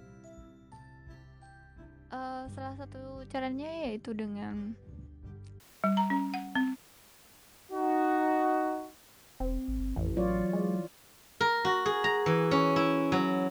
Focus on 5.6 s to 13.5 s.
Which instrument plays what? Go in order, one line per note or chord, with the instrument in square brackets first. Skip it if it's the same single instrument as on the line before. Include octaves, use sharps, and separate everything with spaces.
[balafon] G3
A#5
C#4
F#5
C4
[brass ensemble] D#4 F#4
[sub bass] E1 [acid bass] C4
[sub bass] G#1
G1
[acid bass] A1 [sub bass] F2 [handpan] E3
[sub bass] F#3 [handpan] F4 C#5 D5
[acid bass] G#3
[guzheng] A#4
F#4
G#4
A#5
E3
C#4
E4
F#3